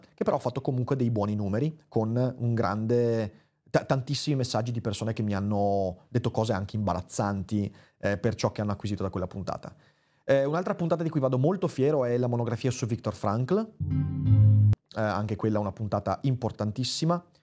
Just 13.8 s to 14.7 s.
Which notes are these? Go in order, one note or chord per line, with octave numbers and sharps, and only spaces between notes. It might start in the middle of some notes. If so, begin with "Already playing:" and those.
Already playing: F#2 D3
C4
G#2 C4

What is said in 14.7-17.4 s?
eh, anche quella una puntata importantissima,